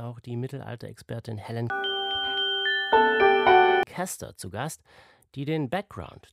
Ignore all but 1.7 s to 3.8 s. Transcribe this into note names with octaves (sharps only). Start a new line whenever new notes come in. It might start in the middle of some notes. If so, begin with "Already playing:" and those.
Already playing: G4 G5 F#6
G7
G7
G7
A6
A4 A5 F#6
G4 G5 D7
F#4 F#5 D7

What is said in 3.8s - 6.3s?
Kester zu Gast, die den Background